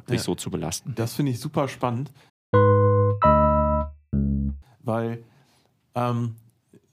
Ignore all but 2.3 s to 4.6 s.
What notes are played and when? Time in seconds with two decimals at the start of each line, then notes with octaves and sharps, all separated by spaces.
2.53 G#2 B4 C6
3.22 D2 D#5 B5 E6
4.13 C#2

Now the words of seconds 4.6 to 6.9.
weil ähm,